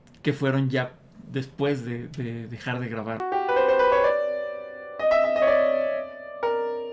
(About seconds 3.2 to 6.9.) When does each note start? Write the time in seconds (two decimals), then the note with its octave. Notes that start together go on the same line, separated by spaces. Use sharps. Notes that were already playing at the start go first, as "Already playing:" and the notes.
Already playing: F#4
3.32 G4
3.48 B4
3.56 C5
3.68 C5
3.79 B4
3.92 C#5
4.04 D5
4.99 D#5
5.11 E5
5.24 E5
5.36 D#5
5.42 C#5
5.47 D5
6.43 A#4